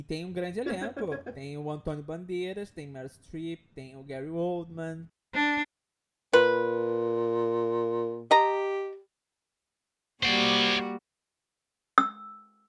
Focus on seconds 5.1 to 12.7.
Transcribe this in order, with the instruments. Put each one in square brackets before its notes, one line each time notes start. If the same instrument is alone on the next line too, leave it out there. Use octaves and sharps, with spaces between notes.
[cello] D4
[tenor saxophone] A#2 [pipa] B4
[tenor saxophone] G4 [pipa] D#5 A#5
[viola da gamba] G3 A#3 F#4 [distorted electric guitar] C5 D5
[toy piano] E6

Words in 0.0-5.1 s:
tem um grande elenco. tem o Antônio Bandeiras, tem Meryl Streep, tem o Gary Oldman.